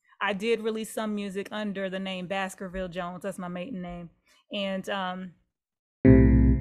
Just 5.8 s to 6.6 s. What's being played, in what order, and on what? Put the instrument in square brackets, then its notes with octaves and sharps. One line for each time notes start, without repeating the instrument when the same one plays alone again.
[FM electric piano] B1 A2 C3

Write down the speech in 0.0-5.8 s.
I did release some music under the name Baskerville Jones. That's my maiden name, and um,